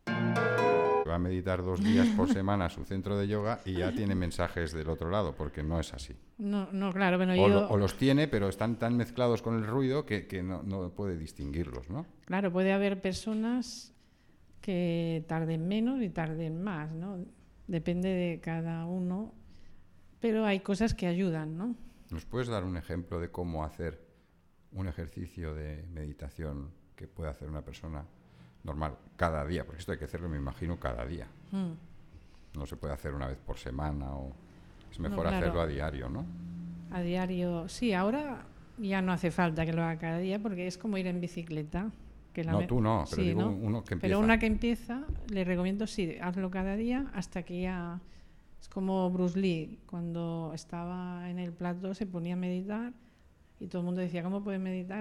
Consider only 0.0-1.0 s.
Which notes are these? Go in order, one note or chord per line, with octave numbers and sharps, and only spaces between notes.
A#2 F3 G#3
A3 A#3 B4
F2 D#3 G#4 B4
G5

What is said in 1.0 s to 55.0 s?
va a meditar dos días por semana a su centro de yoga y ya tiene mensajes del otro lado, porque no es así. No, no claro, bueno, o, yo... o, los tiene, pero están tan mezclados con el ruido que, que no, no, puede distinguirlos, ¿no? Claro, puede haber personas que tarden menos y tarden más, ¿no? Depende de cada uno, pero hay cosas que ayudan, ¿no? ¿Nos puedes dar un ejemplo de cómo hacer un ejercicio de meditación que puede hacer una persona normal cada día, porque esto hay que hacerlo, me imagino, cada día. Hmm. No se puede hacer una vez por semana o es mejor hacerlo a diario, ¿no? A diario, sí, ahora ya no hace falta que lo haga cada día porque es como ir en bicicleta. Que no, tú no, pero uno que empieza. Pero una que empieza, le recomiendo sí, hazlo cada día hasta que ya Es como Bruce Lee, cuando estaba en el plato se ponía a meditar y todo el mundo decía, ¿cómo puede meditar